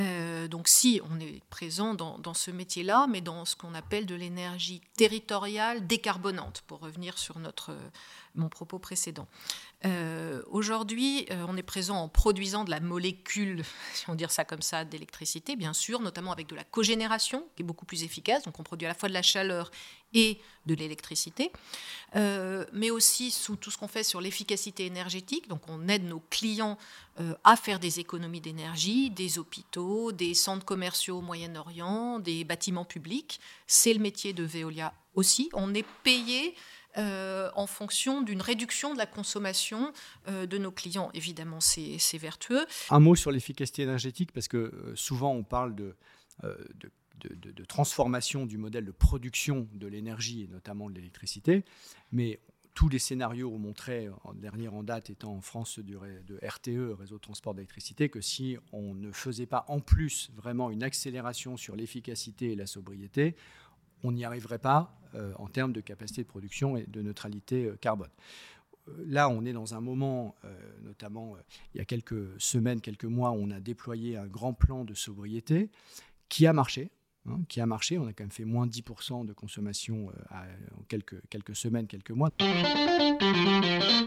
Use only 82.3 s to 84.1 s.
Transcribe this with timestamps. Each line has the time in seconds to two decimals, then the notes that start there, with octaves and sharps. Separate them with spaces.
82.41 G3
82.51 F3
82.64 D4
82.75 D4
82.87 F4
82.99 D4
83.21 G3
83.34 F3
83.46 G3
83.63 F3
83.80 G3
83.88 A#3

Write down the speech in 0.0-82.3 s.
Donc, si on est présent dans, ce métier-là, mais dans ce qu'on appelle de l'énergie territoriale décarbonante, pour revenir sur notre, mon propos précédent. Euh, aujourd'hui, euh, on est présent en produisant de la molécule, si on dire ça comme ça, d'électricité, bien sûr, notamment avec de la cogénération, qui est beaucoup plus efficace. Donc on produit à la fois de la chaleur et de l'électricité, euh, mais aussi sous tout ce qu'on fait sur l'efficacité énergétique. Donc on aide nos clients à faire des économies d'énergie, des hôpitaux, des centres commerciaux au Moyen-Orient, des bâtiments publics. C'est le métier de Veolia aussi. On est payé euh, en fonction d'une réduction de la consommation euh, de nos clients. Évidemment, c'est vertueux. Un mot sur l'efficacité énergétique, parce que euh, souvent on parle de, de, transformation du modèle de production de l'énergie, et notamment de l'électricité, mais tous les scénarios ont montré, en dernier en date étant en France de RTE, Réseau de transport d'électricité, que si on ne faisait pas en plus vraiment une accélération sur l'efficacité et la sobriété, on n'y arriverait pas euh, en termes de capacité de production et de neutralité euh, carbone. Euh, là, on est dans un moment, notamment il y a quelques semaines, quelques mois, où on a déployé un grand plan de sobriété qui a marché. Hein, qui a marché. On a quand même fait moins 10% de consommation en quelques, quelques semaines, quelques mois.